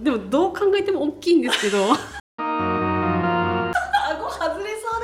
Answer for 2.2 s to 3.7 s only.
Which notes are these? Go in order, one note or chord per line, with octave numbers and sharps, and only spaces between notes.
A#3 D#4
F#2
F#2
F3
A#3 F4
F#2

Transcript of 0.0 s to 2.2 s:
でもどう考えても大きいんですけど。